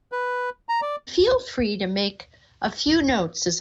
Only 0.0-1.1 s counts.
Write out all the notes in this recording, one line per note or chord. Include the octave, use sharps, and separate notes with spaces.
B4
A#5
D5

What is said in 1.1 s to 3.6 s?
feel free to make a few notes as